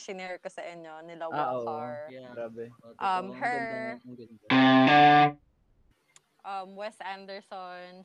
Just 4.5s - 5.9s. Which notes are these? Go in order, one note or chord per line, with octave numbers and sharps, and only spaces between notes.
C3
D3